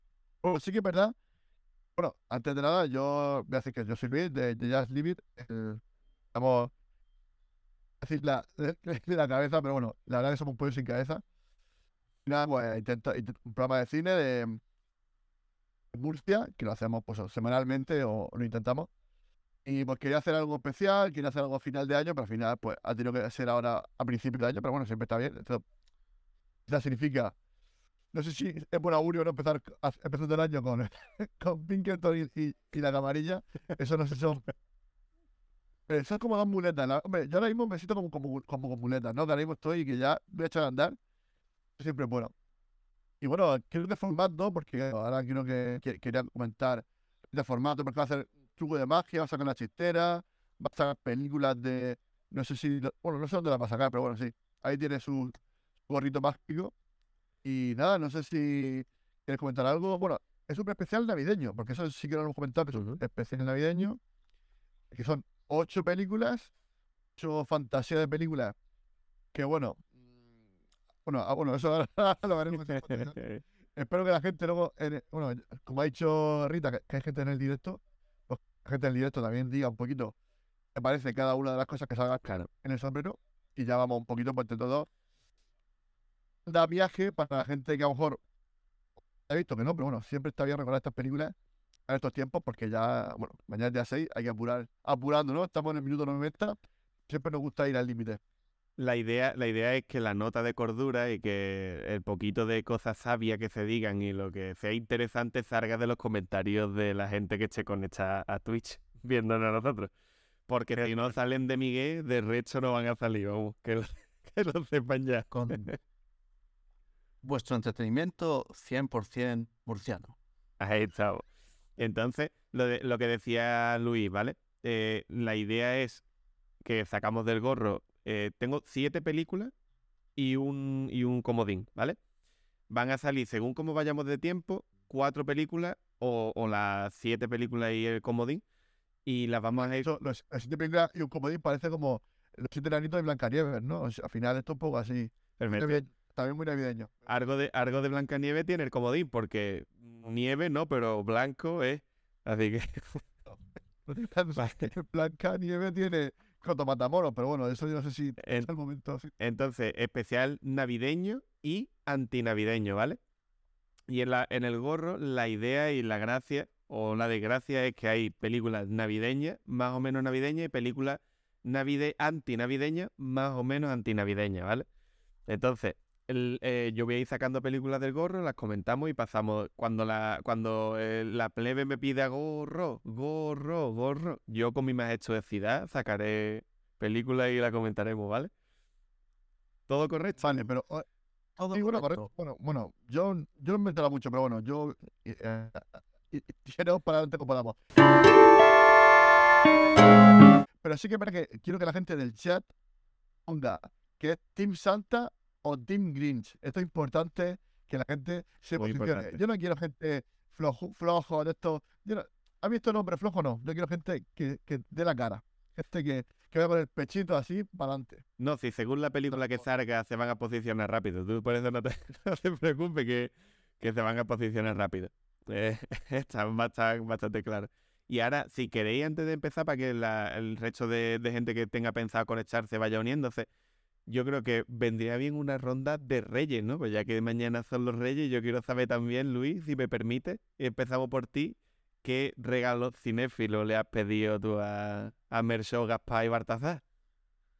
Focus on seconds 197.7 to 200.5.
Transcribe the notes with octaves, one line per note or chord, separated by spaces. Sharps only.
C#3 C4 D4 E4 F4 D5 B5
G4 A4 D5 A5 C#6
F4 E5
G3 D#4 C#6
A#2 G#3 C4 G#4 C#5 E5 F5
D#3 C#4 D4 G4 F5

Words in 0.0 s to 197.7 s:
Bueno, sí que es verdad. Bueno, antes de nada, yo voy a decir que yo soy Luis de, de Jazz Limit. Estamos decir la, la cabeza, pero bueno, la verdad que somos un pueblo sin cabeza. Nada, pues intento- un programa de cine de Murcia, que lo hacemos pues semanalmente o lo intentamos. Y pues quería hacer algo especial, quería hacer algo a final de año, pero al final pues ha tenido que ser ahora a principio de año, pero bueno, siempre está bien. Esto quizás significa, no sé si es buen augurio no empezar empezando el año con, con Pinkerton y, y- y la camarilla. Eso no sé, son... Son como dos muletas. la- hombre, yo ahora mismo me siento como, como, como con muletas, ¿no? Que ahora mismo estoy y que ya voy a echar a andar. Siempre es bueno. Y bueno, creo que formato, porque ahora quiero que, que- quería comentar de formato, porque va a hacer truco de magia, va a sacar la chistera, va a sacar películas de, No sé si, bueno, no sé dónde la va a sacar, pero bueno, sí. Ahí tiene su gorrito mágico. Y nada, no sé si quieres comentar algo. Bueno, es un especial navideño, porque eso sí que lo hemos comentado, que es un especial navideño, que son ocho películas, ocho fantasías de películas, que bueno, mm, bueno, ah, bueno, eso lo veremos. Espero que la gente luego, en- bueno, como ha dicho Rita, que, que hay gente en el directo, pues la gente en el directo también diga un poquito qué parece cada una de las cosas que salgan Claro. en el sombrero y ya vamos un poquito pues entre todos. Da viaje para la gente que a lo mejor ha visto que no, pero bueno, siempre está bien recordar estas películas en estos tiempos porque ya, bueno, mañana es día 6, hay que apurar, apurando, ¿no? Estamos en el minuto 90, siempre nos gusta ir al límite. La idea, la idea es que la nota de cordura y que el poquito de cosas sabias que se digan y lo que sea interesante salga de los comentarios de la gente que esté conectada a Twitch viéndonos a nosotros. Porque si no salen de Miguel, de resto no van a salir, vamos, que lo, que lo sepan ya. Con vuestro entretenimiento 100% murciano. Ahí estamos. Entonces, lo, de- lo que decía Luis, ¿vale? Eh, la idea es que sacamos del gorro. eh, tengo siete películas y un, y un comodín, ¿vale? Van a salir, según cómo vayamos de tiempo, cuatro películas o, o las siete películas y el comodín. Y las vamos a ir. Eso, los, las siete películas y un comodín parece como los siete enanitos de Blancanieves, ¿no? O sea, al final esto es un poco así. Perfecto. También muy navideño. Algo de, algo de Blancanieves tiene el comodín, porque nieve no, pero blanco es. Así que. Blancanieves tiene Coto Matamoros, pero bueno, eso yo no sé si En- es el momento. Entonces, especial navideño y antinavideño, ¿vale? Y en, la, en el gorro, la idea y la gracia, o la desgracia, es que hay películas navideñas, más o menos navideñas, y películas navide antinavideñas, más o menos antinavideñas, ¿vale? Entonces, el- eh, yo voy a ir sacando películas del gorro, las comentamos y pasamos. Cuando la, cuando eh, la plebe me pida gorro, gorro, gorro, yo con mi majestuosidad sacaré películas y la comentaremos, ¿vale? ¿Todo correcto? Vale, pero eh, Todo Sí, bueno, correcto. Bueno, bueno, yo, yo no me he mucho, pero bueno, yo eh, tiremos para adelante como podamos.